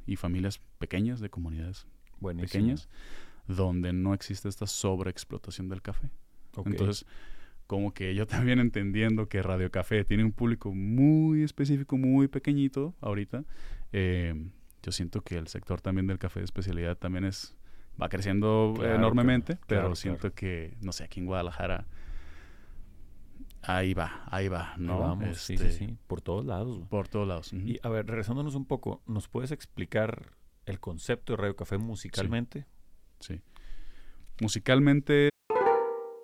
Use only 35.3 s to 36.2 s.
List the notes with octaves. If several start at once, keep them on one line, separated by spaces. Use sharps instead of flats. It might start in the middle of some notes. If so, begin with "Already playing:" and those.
A4
B4
G4
A#4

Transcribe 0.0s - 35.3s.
y familias pequeñas de comunidades Buenísimo. pequeñas donde no existe esta sobreexplotación del café. Entonces, como que yo también entendiendo que Radio Café tiene un público muy específico, muy pequeñito ahorita, eh, yo siento que el sector también del café de especialidad también es va creciendo Claro, enormemente, claro, pero claro, siento que, no sé, aquí en Guadalajara, ahí va, ahí va, Ahí ¿no? vamos, sí, Este, sí, sí. Por todos lados. Por todos lados. Y a ver, regresándonos un poco, ¿nos puedes explicar el concepto de Radio Café musicalmente? Sí. Musicalmente